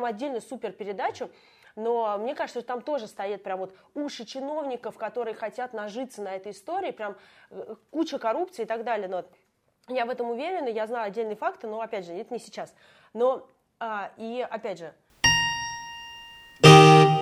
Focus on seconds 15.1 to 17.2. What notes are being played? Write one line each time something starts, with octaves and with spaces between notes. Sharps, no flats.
A#5
D#3 G4 D#5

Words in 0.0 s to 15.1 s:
отдельную супер передачу. Но мне кажется, что там тоже стоит прям вот уши чиновников, которые хотят нажиться на этой истории, прям э, куча коррупции и так далее. Но я в этом уверена, я знаю отдельные факты, но опять же, это не сейчас. Но а, и опять же,